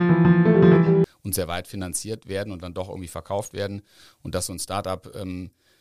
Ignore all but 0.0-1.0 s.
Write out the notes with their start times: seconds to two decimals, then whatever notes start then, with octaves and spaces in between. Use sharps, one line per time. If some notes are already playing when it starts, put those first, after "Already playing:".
Already playing: F3
0.09 E3
0.25 F3
0.45 A3
0.54 G3
0.62 F3
0.72 E3
0.86 G3